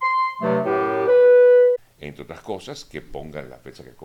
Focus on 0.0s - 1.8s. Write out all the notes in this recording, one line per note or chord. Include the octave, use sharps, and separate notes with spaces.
C6
G2 C3 F#3 A3
F#2 A2 G4
B4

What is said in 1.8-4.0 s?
entre otras cosas, que pongan la fecha